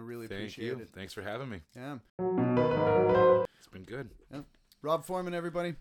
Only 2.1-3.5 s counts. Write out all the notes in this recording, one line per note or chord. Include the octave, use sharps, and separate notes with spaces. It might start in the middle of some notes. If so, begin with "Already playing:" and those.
F#3
B2
D#3 B4
B4
G#2
A#4
F#3
B4
F#3 C5
B4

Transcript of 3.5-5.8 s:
It's been good. yeah. Rob Foreman, everybody.